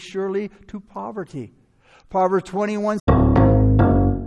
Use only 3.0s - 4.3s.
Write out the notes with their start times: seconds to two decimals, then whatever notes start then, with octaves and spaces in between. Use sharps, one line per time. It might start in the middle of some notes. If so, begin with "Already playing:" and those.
3.08 D1
3.37 G#1
3.79 F#1